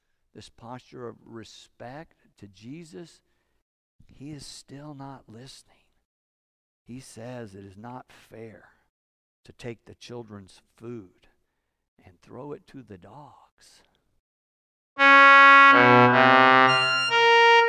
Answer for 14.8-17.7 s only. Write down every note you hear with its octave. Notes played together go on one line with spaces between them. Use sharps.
C#4
B2
C3
F6
A#4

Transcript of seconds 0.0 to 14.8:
this posture of respect to Jesus, he is still not listening. He says it is not fair to take the children's food and throw it to the dogs.